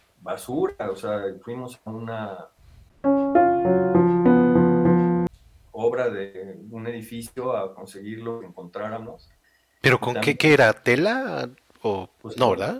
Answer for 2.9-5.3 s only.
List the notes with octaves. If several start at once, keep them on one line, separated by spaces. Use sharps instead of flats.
C#4
F4
F#3
F3
B3
F3
F3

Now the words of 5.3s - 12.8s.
obra de un edificio a conseguir lo que encontráramos. ¿Pero con qué, qué, era? ¿Tela? O, pues, no, ¿verdad?